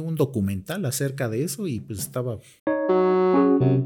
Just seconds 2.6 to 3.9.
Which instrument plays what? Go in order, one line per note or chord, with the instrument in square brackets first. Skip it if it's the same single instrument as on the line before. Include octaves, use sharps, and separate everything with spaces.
[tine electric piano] D#4 C#5
[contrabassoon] F#3
[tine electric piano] C#4 F#4 G#4
[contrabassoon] F#2 [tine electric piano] C3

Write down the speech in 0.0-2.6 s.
un documental acerca de eso y pues estaba